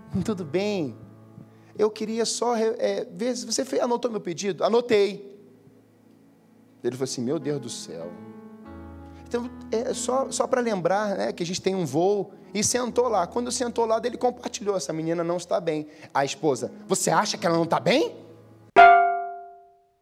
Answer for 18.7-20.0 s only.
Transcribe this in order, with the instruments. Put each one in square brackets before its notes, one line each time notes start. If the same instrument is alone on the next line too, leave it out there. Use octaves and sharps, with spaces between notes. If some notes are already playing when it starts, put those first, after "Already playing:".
[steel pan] G4 F5 F#5